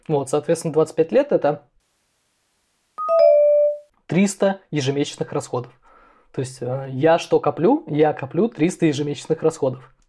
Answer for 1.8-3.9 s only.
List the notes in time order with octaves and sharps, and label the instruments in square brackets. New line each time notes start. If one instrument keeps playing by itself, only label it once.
[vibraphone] D#6
E5
D5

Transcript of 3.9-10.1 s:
300 ежемесячных расходов. То есть э, я что коплю? Я коплю 300 ежемесячных расходов.